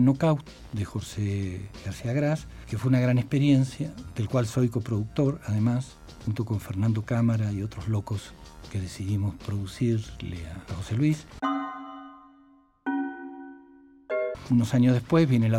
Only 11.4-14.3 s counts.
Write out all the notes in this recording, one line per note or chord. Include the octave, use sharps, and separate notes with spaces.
C#4 E5 F#5 C6 D#6 E6
C#4 F4
G4 B4 D#5